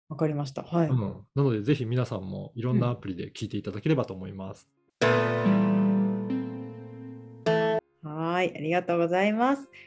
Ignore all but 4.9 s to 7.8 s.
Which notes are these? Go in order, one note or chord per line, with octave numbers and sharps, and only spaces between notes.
A#2 A3 B3 B4 D#7
E3 G3
C4
E3 A3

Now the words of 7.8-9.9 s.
はい、ありがとうございます。